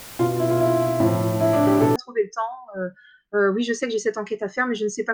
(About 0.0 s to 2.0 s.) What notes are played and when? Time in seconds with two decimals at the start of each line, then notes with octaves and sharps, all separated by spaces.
0.19 B2 F4
0.39 E4
0.50 F4
0.60 E4
1.00 A2 F3
1.40 E4
1.53 D4
1.67 G4
1.80 B2 A4